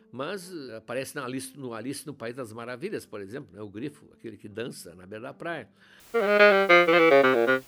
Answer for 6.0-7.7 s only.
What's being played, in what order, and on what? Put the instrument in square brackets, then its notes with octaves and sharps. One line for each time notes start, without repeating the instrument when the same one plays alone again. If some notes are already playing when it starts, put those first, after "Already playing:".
[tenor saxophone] A#3
G3
G#3
G#3
G3
F3
E3
F3
E3
C#3
C3
A#2
C3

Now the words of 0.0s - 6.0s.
mas aparece na Alice, no Alice no País das Maravilhas, por exemplo, né? o grifo, aquele que dança na beira da praia.